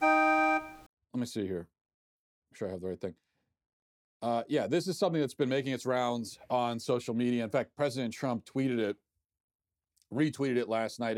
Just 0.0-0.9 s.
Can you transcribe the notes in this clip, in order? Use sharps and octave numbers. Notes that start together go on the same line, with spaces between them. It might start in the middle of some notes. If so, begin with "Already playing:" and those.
D#4 G5